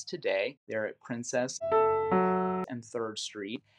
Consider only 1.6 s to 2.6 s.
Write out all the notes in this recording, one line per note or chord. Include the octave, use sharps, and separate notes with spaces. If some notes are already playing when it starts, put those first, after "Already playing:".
Already playing: E5
A4
F#3